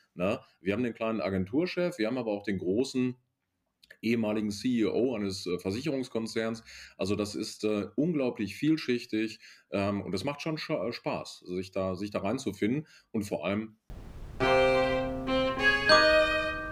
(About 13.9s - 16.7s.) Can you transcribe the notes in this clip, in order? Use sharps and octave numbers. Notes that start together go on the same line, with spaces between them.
C3 A#3 G4 C5
C4
G#4 C#5
D#4 B4 D#5 D6 G6